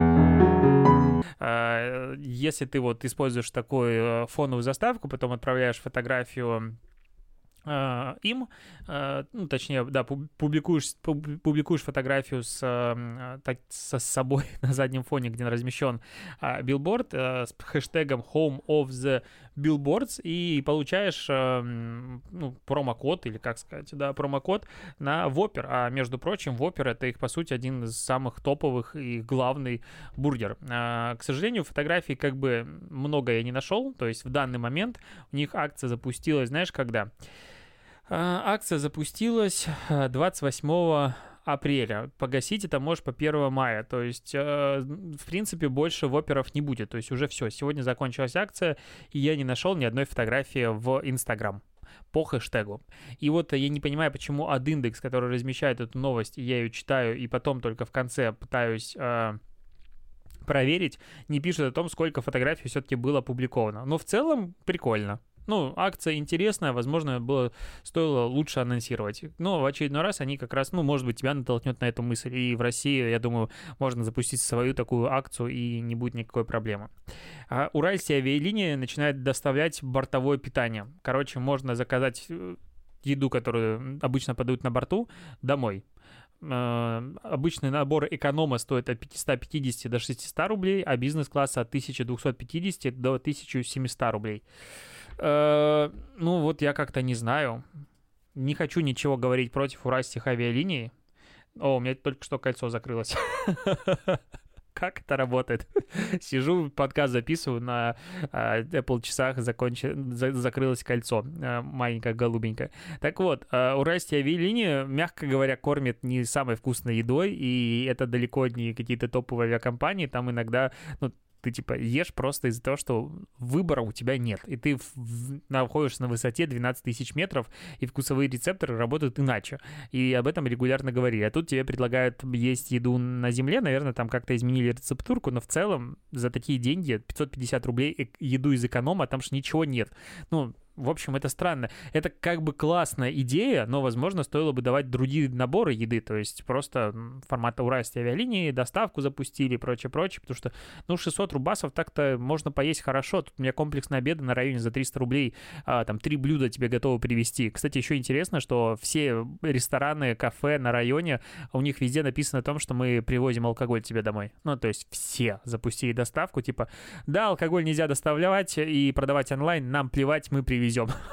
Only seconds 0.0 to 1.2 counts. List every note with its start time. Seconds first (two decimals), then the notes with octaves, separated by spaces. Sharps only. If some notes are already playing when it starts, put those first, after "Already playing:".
Already playing: E2
0.16 E1
0.40 F#3
0.63 C#3
0.85 E2 B5